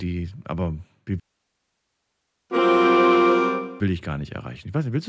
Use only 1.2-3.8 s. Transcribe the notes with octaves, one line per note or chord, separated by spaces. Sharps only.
F#3 G3 C4 F4 A#4 C5 D6